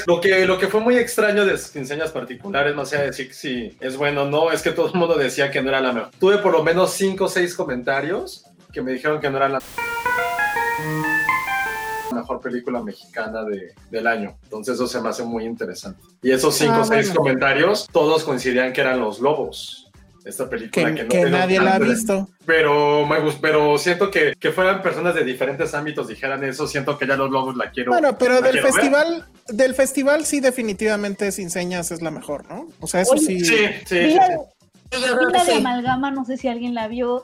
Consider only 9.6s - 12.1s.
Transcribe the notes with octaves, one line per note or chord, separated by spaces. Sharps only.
A#4
B4
F5
G#5
A#4
D#3
A5
C6
G5
A4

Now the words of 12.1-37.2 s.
mejor película mexicana de, del año. Entonces eso se me hace muy interesante. Y esos cinco o ah, seis comentarios, todos coincidían que eran los lobos esta película que, nadie la ha visto. Pero me pero siento que, que fueran personas de diferentes ámbitos dijeran eso, siento que ya los lobos la quiero. Bueno, pero del festival, del festival sí definitivamente Sin Señas es la mejor, ¿no? O sea, eso sí. Sí, sí, la de Amalgama, no sé si alguien la vio.